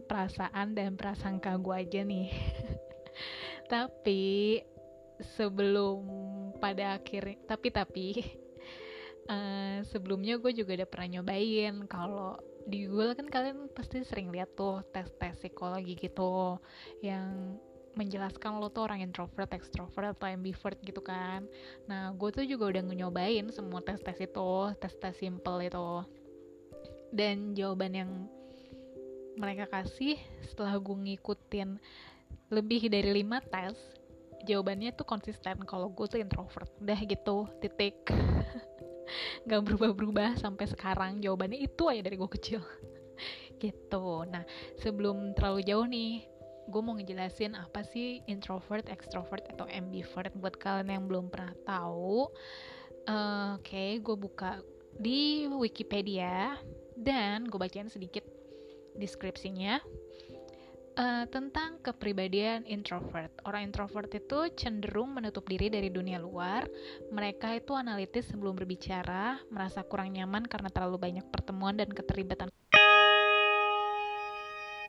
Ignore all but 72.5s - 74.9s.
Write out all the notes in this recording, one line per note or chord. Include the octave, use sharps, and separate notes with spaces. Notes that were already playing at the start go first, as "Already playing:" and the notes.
G#4 D#5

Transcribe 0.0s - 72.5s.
perasaan dan prasangka gue aja nih. Tapi sebelum pada akhirnya tapi tapi uh, sebelumnya gue juga udah pernah nyobain kalau di Google kan kalian pasti sering lihat tuh tes-tes psikologi gitu yang menjelaskan lo tuh orang introvert, extrovert atau ambivert gitu kan. Nah, gue tuh juga udah nyobain semua tes-tes itu, tes-tes simple itu. Dan jawaban yang mereka kasih setelah gue ngikutin lebih dari lima tes, jawabannya tuh konsisten kalau gue tuh introvert. Udah gitu, titik. nggak berubah-berubah sampai sekarang jawabannya itu aja dari gue kecil gitu nah sebelum terlalu jauh nih gue mau ngejelasin apa sih introvert, extrovert atau ambivert buat kalian yang belum pernah tahu. Uh, Oke, okay, gue buka di Wikipedia dan gue bacain sedikit deskripsinya uh, tentang kepribadian introvert. Orang introvert itu cenderung menutup diri dari dunia luar. Mereka itu analitis sebelum berbicara, merasa kurang nyaman karena terlalu banyak pertemuan dan keterlibatan